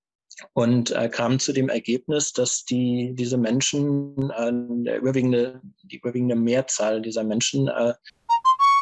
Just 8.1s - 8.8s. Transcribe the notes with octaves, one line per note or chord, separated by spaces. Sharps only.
A#5
C6
C#6